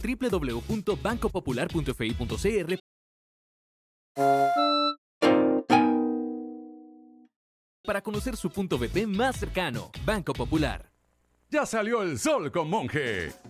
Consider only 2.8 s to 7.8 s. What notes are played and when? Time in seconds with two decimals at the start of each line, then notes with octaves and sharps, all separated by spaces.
4.18 C#3 F5
4.56 D4 E6
5.22 C4 D#4 F4 A#4 D5
5.70 B3 D#4 A#4 G5 G#5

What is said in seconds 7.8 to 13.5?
para conocer su punto BP más cercano. Banco Popular. Ya salió el sol con Monje.